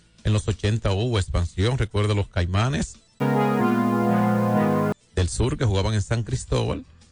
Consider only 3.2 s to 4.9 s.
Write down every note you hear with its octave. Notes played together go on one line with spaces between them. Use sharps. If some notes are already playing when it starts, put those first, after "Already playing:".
Already playing: C#3 G#3 B3 A#4
G#4
A#2 G#3 B3 F4
A#2 F3 G#3 B3
G#2 D#3 G#3 B3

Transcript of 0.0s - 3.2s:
En los 80 hubo expansión, recuerdo los Caimanes